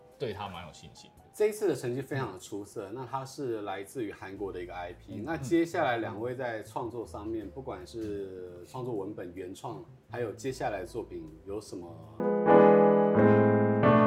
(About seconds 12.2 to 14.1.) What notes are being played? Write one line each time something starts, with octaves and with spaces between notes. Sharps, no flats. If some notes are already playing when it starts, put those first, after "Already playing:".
Already playing: F3 G#3 B3
E3 G#3 B3 D4
A2 G#3 C4
B2 A3 D4